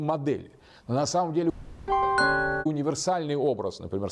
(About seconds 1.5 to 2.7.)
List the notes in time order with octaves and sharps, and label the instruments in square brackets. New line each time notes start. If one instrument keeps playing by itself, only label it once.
[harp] G4 G5 C6
C5
[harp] D3 C#4 [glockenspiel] F#6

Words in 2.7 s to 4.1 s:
универсальный образ, например,